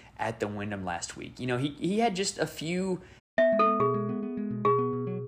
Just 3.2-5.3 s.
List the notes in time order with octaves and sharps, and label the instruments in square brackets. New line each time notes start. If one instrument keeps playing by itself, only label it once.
[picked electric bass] B3 [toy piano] E5
[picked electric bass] G#3
[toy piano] A4
[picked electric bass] B3
[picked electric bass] B2 [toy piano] G#4
[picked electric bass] G#3
B3
B3
G#3
B2
[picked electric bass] B2 [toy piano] G#4
[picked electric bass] B3
B2
F#3